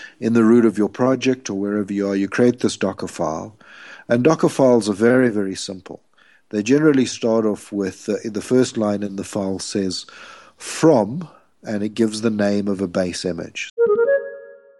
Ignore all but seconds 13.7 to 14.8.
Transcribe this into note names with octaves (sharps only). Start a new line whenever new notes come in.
A#4
G#4
A#4
C#5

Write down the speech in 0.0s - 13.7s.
in the root of your project or wherever you are, you create this Docker file, and Docker files are very very simple. They generally start off with uh, the first line in the file says from, and it gives the name of a base image.